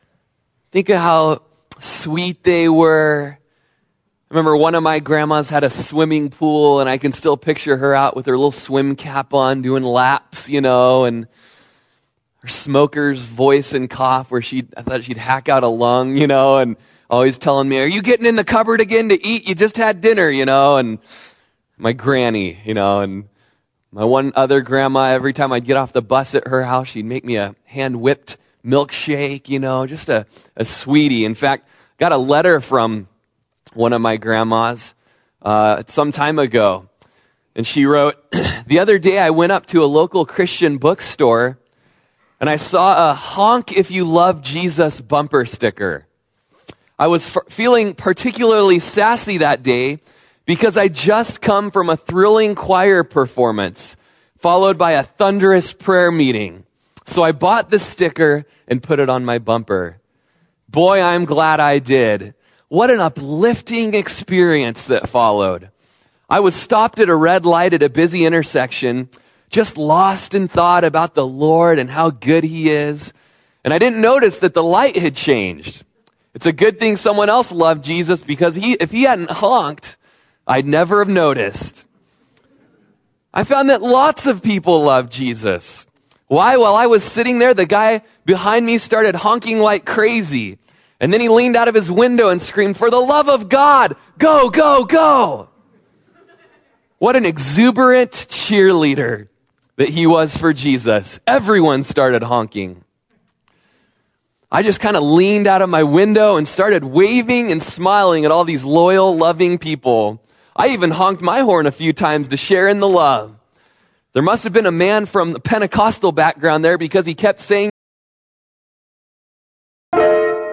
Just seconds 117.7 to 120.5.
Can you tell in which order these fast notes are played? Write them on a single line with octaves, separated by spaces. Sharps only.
F4 A4 D#5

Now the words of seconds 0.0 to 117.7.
Think of how sweet they were. I remember one of my grandmas had a swimming pool, and I can still picture her out with her little swim cap on doing laps, you know, and her smoker's voice and cough where she I thought she'd hack out a lung, you know, and always telling me, Are you getting in the cupboard again to eat? You just had dinner, you know, and my granny, you know, and my one other grandma, every time I'd get off the bus at her house, she'd make me a hand whipped milkshake, you know, just a, a sweetie. In fact, got a letter from one of my grandmas uh, some time ago. And she wrote, The other day I went up to a local Christian bookstore and I saw a honk if you love Jesus bumper sticker. I was f- feeling particularly sassy that day because I just come from a thrilling choir performance followed by a thunderous prayer meeting. So I bought the sticker and put it on my bumper. Boy, I'm glad I did. What an uplifting experience that followed. I was stopped at a red light at a busy intersection, just lost in thought about the Lord and how good He is. And I didn't notice that the light had changed. It's a good thing someone else loved Jesus because he, if he hadn't honked, I'd never have noticed. I found that lots of people love Jesus. Why? While I was sitting there, the guy behind me started honking like crazy. And then he leaned out of his window and screamed, For the love of God, go, go, go. What an exuberant cheerleader that he was for Jesus. Everyone started honking. I just kind of leaned out of my window and started waving and smiling at all these loyal, loving people. I even honked my horn a few times to share in the love. There must have been a man from the Pentecostal background there because he kept saying